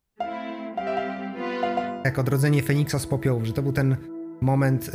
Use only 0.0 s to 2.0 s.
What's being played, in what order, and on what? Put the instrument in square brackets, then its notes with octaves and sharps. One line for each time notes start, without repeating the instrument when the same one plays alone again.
[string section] A3 C4 E4 [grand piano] F5
[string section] G3 C4 G4 [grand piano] F5
[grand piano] E5
F5
[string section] G3 B3 F4 B4
[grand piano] F5
F5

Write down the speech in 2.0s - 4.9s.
jak odrodzenie Feniksa z popiołów, że to był ten moment,